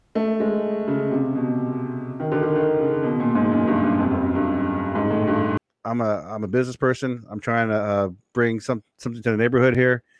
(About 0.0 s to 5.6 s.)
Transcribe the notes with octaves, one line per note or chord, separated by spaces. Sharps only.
A3
G#3
C#3
C3
B2
D#3
D3
D#3
D#3
C#3
B2
A#2
G#2
F#2
G2
G2
F2
F2
F#2
G2
G#2
A2
G2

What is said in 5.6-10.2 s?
I'm a I'm a business person. I'm trying to uh, bring some something to the neighborhood here,